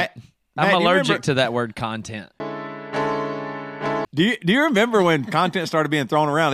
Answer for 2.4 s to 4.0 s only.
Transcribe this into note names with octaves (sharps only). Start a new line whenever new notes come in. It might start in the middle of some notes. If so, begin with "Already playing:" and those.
Already playing: D3 G#3 C#4 E4 A4
D3 G#3 C#4 E4 A4
D3 G#3 C#4 E4 A4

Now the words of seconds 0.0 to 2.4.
Matt- I'm allergic remember- to that word content.